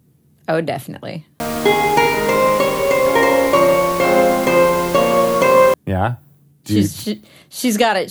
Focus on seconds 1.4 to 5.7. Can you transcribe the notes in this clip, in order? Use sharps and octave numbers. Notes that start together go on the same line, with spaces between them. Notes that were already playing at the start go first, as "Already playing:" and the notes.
Already playing: D#3 A#3 D#4
D#3 G#4
A#4
G#3 D#4
C5
G3 C#5
C5
C#4 F4
A#4
C5
F3 C#5
G#3 C4 F4 C5
F3 C5
A#3 F4 C#5
G3 C5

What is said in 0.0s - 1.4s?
Oh, definitely.